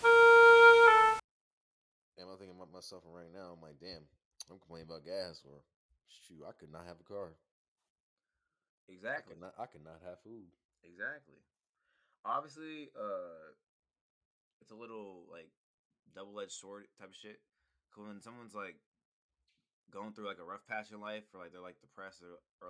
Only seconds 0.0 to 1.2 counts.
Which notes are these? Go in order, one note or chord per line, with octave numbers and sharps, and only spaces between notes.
A#4
A4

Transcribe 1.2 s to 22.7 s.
damn, I'm thinking about myself right now. I'm like, damn, I'm complaining about gas, or shoot, I could not have a car. I Exactly. could not. I cannot have food. Exactly. Obviously, uh, it's a little like double edged sword type of shit. 'Cause when someone's like going through like a rough patch in life, or like they're like depressed, or, or